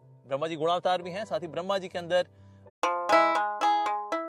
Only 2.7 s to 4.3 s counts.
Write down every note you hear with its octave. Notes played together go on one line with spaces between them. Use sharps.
F3
G#3 E4
G#3
E4 G#4
G#3
E4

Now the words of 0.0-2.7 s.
ब्रह्मा जी गुणावतार भी हैं, साथ ही ब्रह्मा जी के अंदर